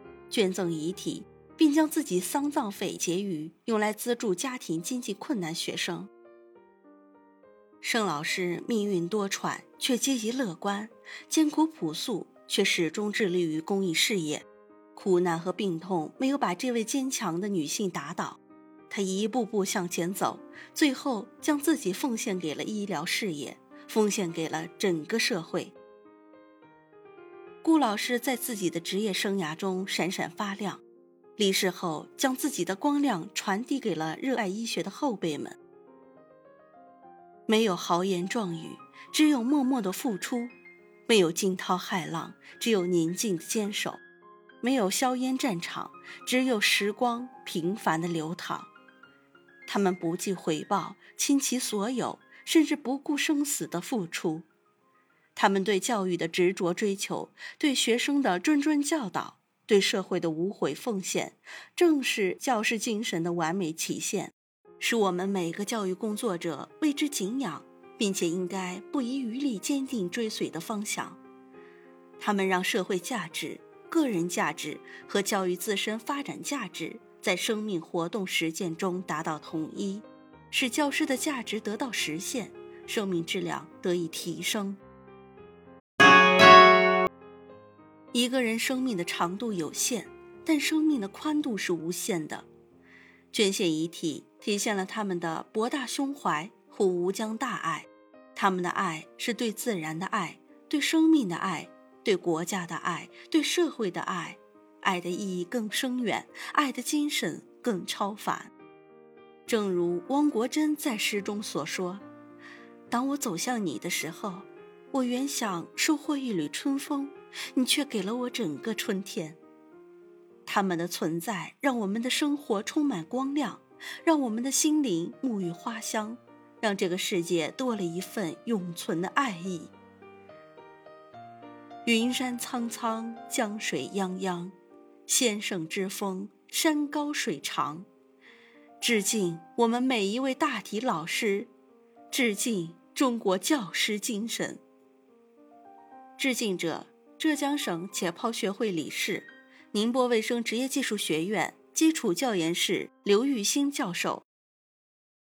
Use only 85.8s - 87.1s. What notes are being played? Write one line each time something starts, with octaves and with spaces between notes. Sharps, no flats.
F#3 F#4 G#4
F#4 C#5 E5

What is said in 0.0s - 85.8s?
捐赠遗体，并将自己丧葬费结余用来资助家庭经济困难学生。盛老师命运多舛，却积极乐观；艰苦朴素，却始终致力于公益事业。苦难和病痛没有把这位坚强的女性打倒。他一步步向前走，最后将自己奉献给了医疗事业，奉献给了整个社会。顾老师在自己的职业生涯中闪闪发亮，离世后将自己的光亮传递给了热爱医学的后辈们。没有豪言壮语，只有默默的付出；没有惊涛骇浪，只有宁静的坚守；没有硝烟战场，只有时光平凡的流淌。他们不计回报，倾其所有，甚至不顾生死的付出。他们对教育的执着追求，对学生的谆谆教导，对社会的无悔奉献，正是教师精神的完美体现，是我们每个教育工作者为之敬仰，并且应该不遗余力坚定追随的方向。他们让社会价值、个人价值和教育自身发展价值。在生命活动实践中达到统一，使教师的价值得到实现，生命质量得以提升。